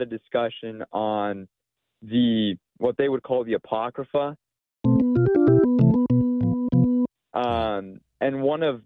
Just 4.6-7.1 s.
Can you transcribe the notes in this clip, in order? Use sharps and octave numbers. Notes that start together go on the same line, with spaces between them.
B2 A3 C4
B3
B2 F4
G4
D4 F4
B2 E4 G4
B3
C3 E3 A3
B3
B2 B3
A2 F3
C3 F3 B3